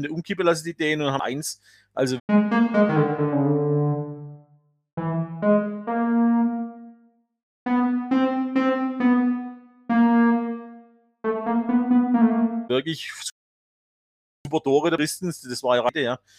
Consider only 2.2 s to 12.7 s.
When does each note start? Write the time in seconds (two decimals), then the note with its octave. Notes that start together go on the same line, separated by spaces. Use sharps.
2.29 G#3
2.51 A#3
2.74 G#3
2.89 D#3
2.96 D3
3.18 D3
3.32 C#3
3.46 D3
4.97 E3
5.42 G#3
5.87 A#3
7.66 B3
8.11 C4
8.56 C4
9.00 B3
9.89 A#3
11.24 A3
11.46 A#3
11.69 B3
11.91 B3
12.14 A#3
12.22 A3
12.30 A#3